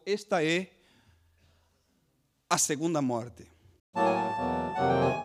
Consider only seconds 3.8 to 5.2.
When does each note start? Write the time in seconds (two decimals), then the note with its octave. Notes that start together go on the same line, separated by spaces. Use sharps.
3.95 A2 F#3 A#3 A5
4.05 G#5
4.15 A5
4.36 E2 B2 F#3 A#3
4.75 F2 C3 D#3 F#3 A#3 F#5
4.89 G5
5.01 G#5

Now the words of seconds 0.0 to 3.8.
Esta é a segunda morte.